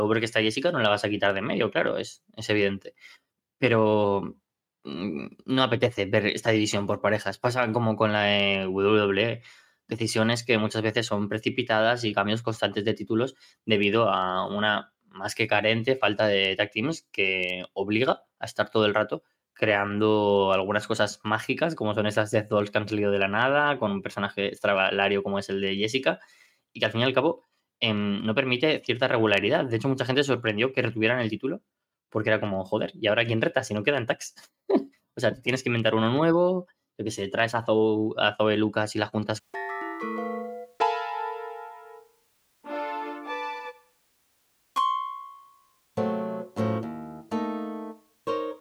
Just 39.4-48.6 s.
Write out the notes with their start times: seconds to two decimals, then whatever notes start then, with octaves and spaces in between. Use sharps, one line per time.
39.54 G4 F5 A5 A6 A#6
39.69 D6 E6 B6
39.81 E4
40.00 A3 A4 A#4 C#6 B6
40.16 B4 F5
40.80 A4 A#4 F5 G#5 A5 B5
42.66 D4 F4 A4
43.26 B4 A5 D6
44.76 C6 C#6
45.97 C3 F#3 A3 A#3 C4
46.56 F#2 A2 D3 F3
46.83 D#2
47.31 A3 A#3 D#4 A4
48.27 D#4 A#4 C5 C#5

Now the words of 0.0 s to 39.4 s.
lo que está Jessica no la vas a quitar de medio, claro, es, es evidente. Pero mm, no apetece ver esta división por parejas. Pasa como con la WWE decisiones que muchas veces son precipitadas y cambios constantes de títulos debido a una más que carente falta de tag teams que obliga a estar todo el rato creando algunas cosas mágicas como son estas Death Dolls que han salido de la nada con un personaje extravalario como es el de Jessica y que al fin y al cabo em, no permite cierta regularidad. De hecho, mucha gente se sorprendió que retuvieran el título porque era como, joder, ¿y ahora quién reta si no quedan tags? o sea, tienes que inventar uno nuevo, yo que sé, traes a Zoe, Lucas y la juntas